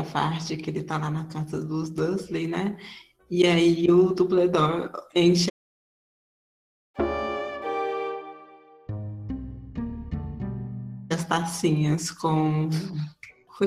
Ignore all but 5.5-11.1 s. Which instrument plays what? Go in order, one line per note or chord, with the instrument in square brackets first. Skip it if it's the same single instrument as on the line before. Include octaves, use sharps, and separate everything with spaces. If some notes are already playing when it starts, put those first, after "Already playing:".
[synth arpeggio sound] D2 E4 F4 [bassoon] C#3 [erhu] D5 [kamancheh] G5
[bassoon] D#3 [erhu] G4 [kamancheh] G5 D6
[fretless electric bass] G#2
B1 C4
D1 A#3
A#1 E2 D3 A3
B2 G3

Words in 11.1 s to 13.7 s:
as tacinhas com Foi